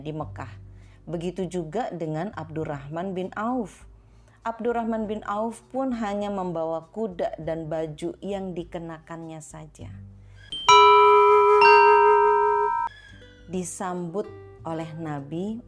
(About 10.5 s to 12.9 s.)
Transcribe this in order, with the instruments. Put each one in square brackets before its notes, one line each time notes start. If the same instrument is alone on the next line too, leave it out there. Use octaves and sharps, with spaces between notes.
[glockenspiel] G7
[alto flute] G#4 [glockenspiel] B5 E6 D7
[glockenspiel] A#5 G6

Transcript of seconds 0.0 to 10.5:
di Mekah. Begitu juga dengan Abdurrahman bin Auf Abdurrahman bin Auf pun hanya membawa kuda dan baju yang dikenakannya saja.